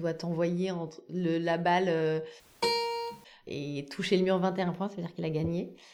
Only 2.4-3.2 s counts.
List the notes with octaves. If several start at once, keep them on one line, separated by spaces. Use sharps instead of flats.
A#4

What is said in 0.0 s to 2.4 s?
doit t'envoyer entre le, la balle euh,